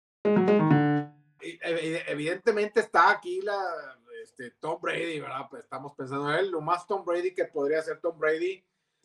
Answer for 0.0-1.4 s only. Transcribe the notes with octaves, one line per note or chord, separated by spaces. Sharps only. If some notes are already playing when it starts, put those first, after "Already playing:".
G#3
F#3
G#3
D#3
D3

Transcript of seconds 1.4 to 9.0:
Evidentemente está aquí la este, Tom Brady, ¿verdad? Pues estamos pensando en él. Lo más Tom Brady que podría hacer Tom Brady